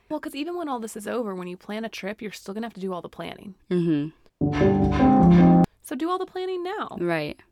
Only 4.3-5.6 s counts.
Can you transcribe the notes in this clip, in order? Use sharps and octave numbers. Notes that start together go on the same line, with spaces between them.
D3
G3 D4
D3
G#3 C4
F3
C4 D#4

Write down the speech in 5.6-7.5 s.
So do all the planning now. Right.